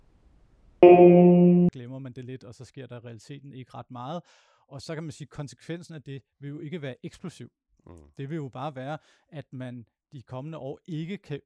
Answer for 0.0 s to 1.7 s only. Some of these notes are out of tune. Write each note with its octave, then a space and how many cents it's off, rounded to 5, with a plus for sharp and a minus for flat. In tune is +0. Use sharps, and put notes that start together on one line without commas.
F3 +20